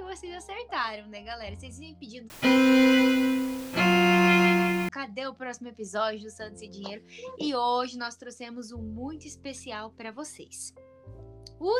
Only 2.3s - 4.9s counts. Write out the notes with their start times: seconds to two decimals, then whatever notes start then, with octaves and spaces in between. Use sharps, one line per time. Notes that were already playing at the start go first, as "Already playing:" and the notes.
2.42 C4 B4
3.74 F#3 F4